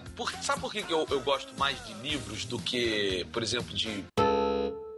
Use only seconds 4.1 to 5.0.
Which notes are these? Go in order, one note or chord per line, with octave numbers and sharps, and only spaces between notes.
C#2 A4